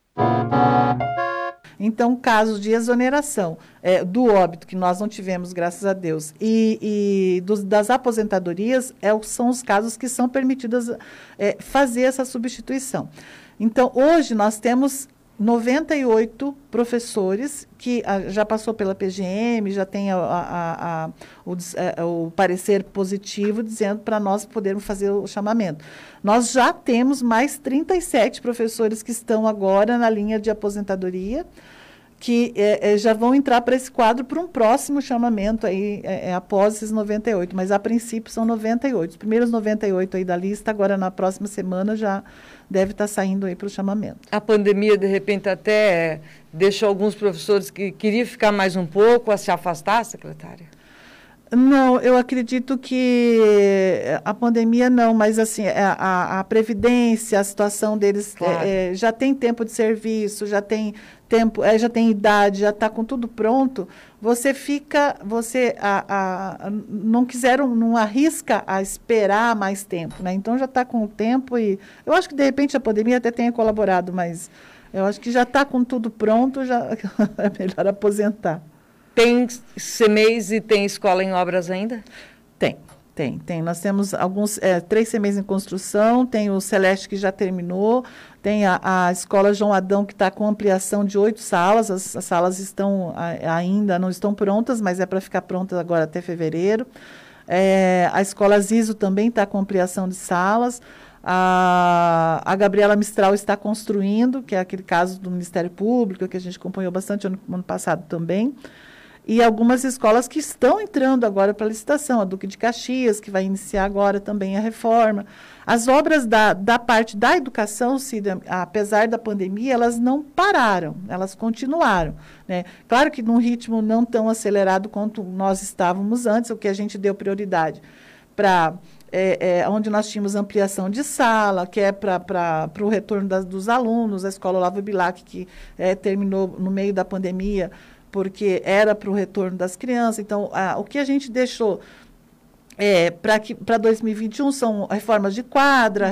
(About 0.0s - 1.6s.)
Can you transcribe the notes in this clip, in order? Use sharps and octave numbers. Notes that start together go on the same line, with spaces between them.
F#1 A#2 C#3 B3 E4 F5
C#2 B2 D3 B3 C#4
F5
F4 C#5